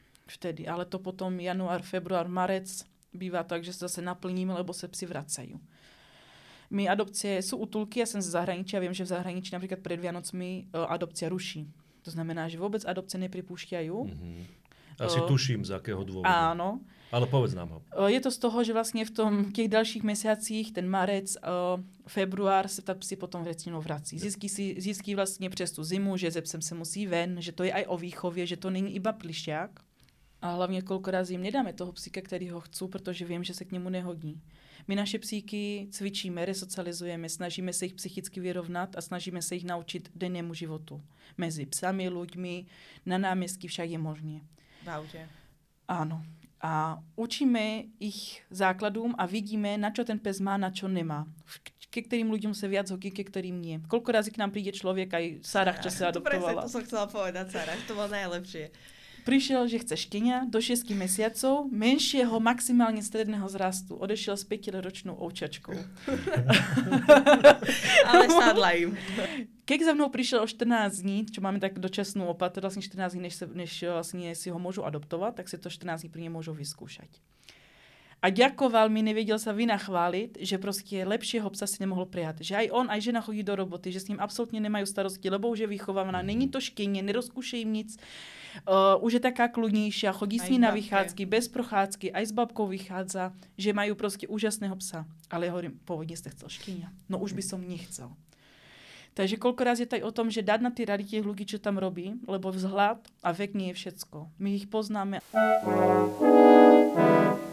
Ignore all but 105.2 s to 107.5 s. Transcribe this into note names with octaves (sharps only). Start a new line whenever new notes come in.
A3 E5 F#5
G#2 F#3
B3 D4 D#4 G#4
D3 E3 G3 G#3 B3 E4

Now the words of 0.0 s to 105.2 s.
Vtedy. Ale to potom január, február, marec bývá tak, že sa zase naplníme, lebo se psi vracajú. My adopcie, sú útulky, ja som z zahraničí a viem, že v zahraničí napríklad pred Vianocmi e, adopcia ruší. To znamená, že vôbec adopcie nepripúšťajú. Mhm. Asi O, tuším, z akého dôvodu. Áno. Ale povedz nám ho. E, Je to z toho, že vlastne v tom těch dalších mesiacích, ten marec, e, február, se ta psi potom většinou vrací. Zjistí, si, zjistí vlastně přes tu zimu, že ze psem se musí ven, že to je aj o výchově, že to není iba plišťák. A hlavně kolikrát jim nedáme toho psíka, který ho chci, protože vím, že se k němu nehodí. My naše psíky cvičíme, resocializujeme, snažíme se jich psychicky vyrovnat a snažíme se jich naučit dennému životu. Mezi psami, ľuďmi, na náměstí však je možné. V aute. Áno. A učíme ich základům a vidíme, na čo ten pes má, na čo nemá. Ke ktorým ľuďom sa viac hodí, ke ktorým nie. Koľko razy k nám príde človek, aj Sarah, čo sa To presne, adoptovala. to som chcela povedať, Sara. To bolo najlepšie. Prišiel, že chce štenia do 6 mesiacov, menšieho maximálne stredného zrastu. Odešiel s 5-ročnou ovčačkou. Ale sadla im. Keď za mnou prišiel o 14 dní, čo máme tak dočasnú opatrť, vlastne 14 dní, než, sa, než vlastne si ho môžu adoptovať, tak si to 14 dní pri nej môžu vyskúšať. A ďakoval mi, nevedel sa vynachváliť, že proste lepšieho psa si nemohol prijať. Že aj on, aj žena chodí do roboty, že s ním absolútne nemajú starosti, lebo už je vychovávaná, není to škenie, nerozkúše im nic. Uh, už je taká kľudnejšia, chodí s ním na vychádzky, bez prochádzky, aj s babkou vychádza, že majú proste úžasného psa. Ale ja hovorím, pôvodne ste chcel škynia. No už by som nechcel. Takže koľko raz je to aj o tom, že dať na tie rady tých ľudí, čo tam robí, lebo vzhľad a vek nie je všetko. My ich poznáme